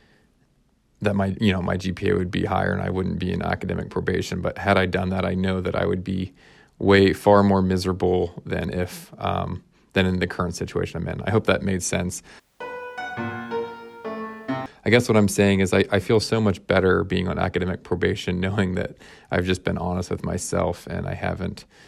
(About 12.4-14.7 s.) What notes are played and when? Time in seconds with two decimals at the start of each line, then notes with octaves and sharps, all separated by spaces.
12.60 B4
12.98 F#5
13.17 A#2
13.51 A#4
14.05 A3
14.48 C3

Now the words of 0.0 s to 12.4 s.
that my you know my GPA would be higher and I wouldn't be in academic probation but had I done that I know that I would be way far more miserable than if um, than in the current situation I'm in. I hope that made sense.